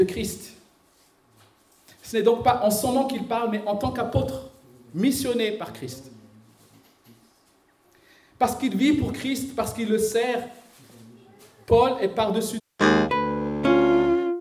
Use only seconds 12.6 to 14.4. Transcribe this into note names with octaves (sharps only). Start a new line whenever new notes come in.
D#2 G#3
D2 B4
C#4 F4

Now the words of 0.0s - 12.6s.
de Christ. Ce n'est donc pas en son nom qu'il parle, mais en tant qu'apôtre, missionné par Christ. Parce qu'il vit pour Christ, parce qu'il le sert, Paul est par-dessus